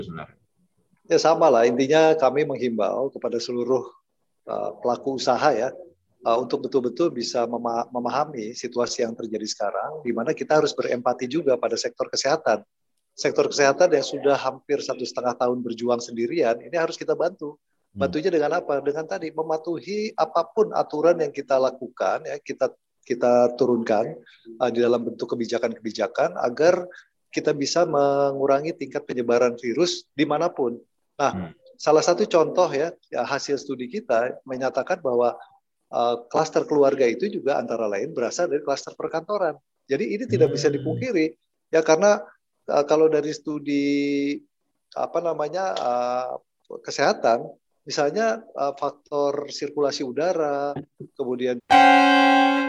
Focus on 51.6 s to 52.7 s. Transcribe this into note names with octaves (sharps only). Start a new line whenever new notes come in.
C#4 C5 F#5 G5